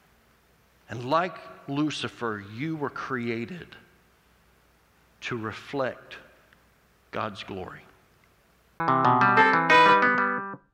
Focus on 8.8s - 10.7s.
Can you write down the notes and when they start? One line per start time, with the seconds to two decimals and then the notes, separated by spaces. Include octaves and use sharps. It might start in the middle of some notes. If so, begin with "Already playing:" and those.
Already playing: E3
8.88 C3
9.05 B2
9.21 G3
9.37 C4 A4
9.53 E3
9.70 D#4 B4
9.86 G3
10.02 B3
10.18 G3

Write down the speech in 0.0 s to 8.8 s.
And like Lucifer, you were created to reflect God's glory.